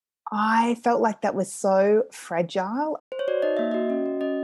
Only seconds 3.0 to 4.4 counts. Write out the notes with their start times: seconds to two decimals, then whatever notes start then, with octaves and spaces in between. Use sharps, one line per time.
3.12 C5
3.19 C#5
3.28 F#4 D5
3.42 D#4 D#5
3.57 A#3 E5
3.71 F#4 D#5
3.90 C#4
4.06 F#4
4.21 C#4 D#5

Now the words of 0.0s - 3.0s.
I felt like that was so fragile.